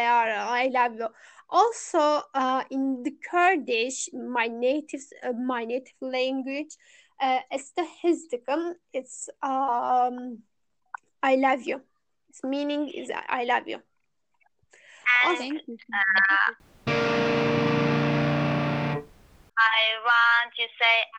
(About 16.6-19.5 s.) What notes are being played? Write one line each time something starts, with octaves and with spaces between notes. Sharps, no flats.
D3 A#3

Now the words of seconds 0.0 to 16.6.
are uh, I love you. Also, uh, in the Kurdish, my native uh, my native language, uh, it's um, I love you. Its meaning is I love you. And uh,